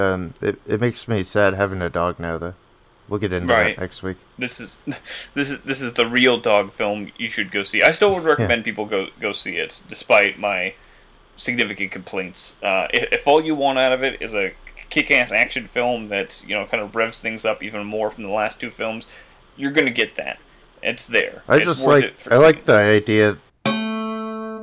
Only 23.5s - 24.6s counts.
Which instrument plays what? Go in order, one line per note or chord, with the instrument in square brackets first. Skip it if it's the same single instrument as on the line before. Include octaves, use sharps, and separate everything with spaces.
[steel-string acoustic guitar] A3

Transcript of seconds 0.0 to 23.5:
Um, it it makes me sad having a dog now, though. We'll get into Right. that next week. This is this is this is the real dog film you should go see. I still would recommend people go go see it, despite my significant complaints. Uh, if, if all you want out of it is a kick-ass action film that you know kind of revs things up even more from the last two films, you're gonna get that. It's there. I It's just like I like the idea.